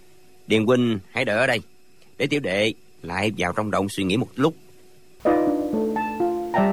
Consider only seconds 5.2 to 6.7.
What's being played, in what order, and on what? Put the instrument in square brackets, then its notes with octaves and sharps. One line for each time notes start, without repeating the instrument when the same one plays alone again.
[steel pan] D#4 F4 B4 D5 D#5
D4
A3 A4
A5
F4
G3 D5 E5 G5 A5 A#5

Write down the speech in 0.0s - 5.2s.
Điền huynh hãy đợi ở đây để tiểu đệ lại vào trong động suy nghĩ một lúc.